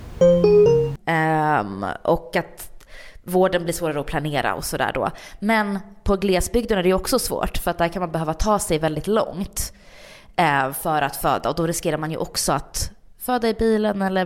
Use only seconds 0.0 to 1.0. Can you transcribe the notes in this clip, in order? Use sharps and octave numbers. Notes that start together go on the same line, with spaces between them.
F3 C5
G#4
C#3 A#4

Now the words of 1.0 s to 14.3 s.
Um, och att vården blir svårare att planera och sådär då. Men på glesbygden är det också svårt för att där kan man behöva ta sig väldigt långt uh, för att föda och då riskerar man ju också att föda i bilen eller